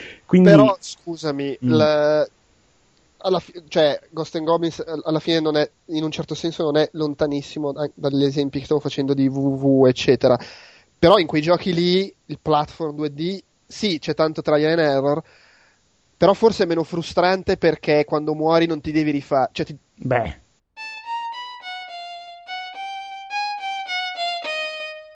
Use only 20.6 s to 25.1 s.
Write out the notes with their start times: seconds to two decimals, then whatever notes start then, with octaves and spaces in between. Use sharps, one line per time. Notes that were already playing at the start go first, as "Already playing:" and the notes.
20.78 A5
21.06 A#5
21.34 B5
21.62 F#5
21.90 F5
22.47 F#5
22.75 G5
23.31 G#5
23.60 G5
23.88 F#5
24.17 F5
24.44 D#5